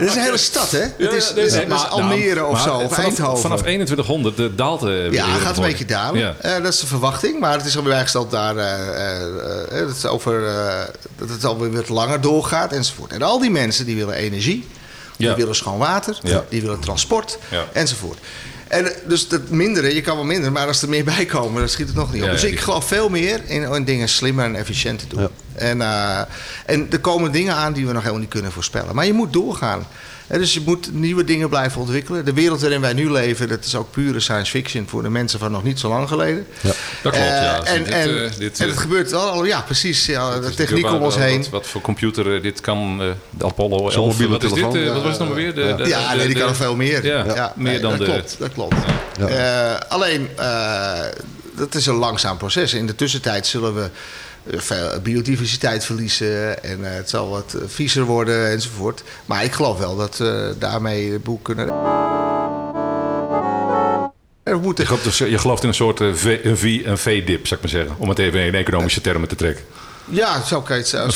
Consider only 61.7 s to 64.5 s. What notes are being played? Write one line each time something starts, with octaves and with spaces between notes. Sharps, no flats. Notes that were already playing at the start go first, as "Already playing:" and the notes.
Already playing: F#2 D3 A3 D4
E4 G#4
F#2 D3 A3 D4
F#2 D3 A3 D4 E4
G#4
G#2 F#3 C#4 F#4
B4
F#4 A4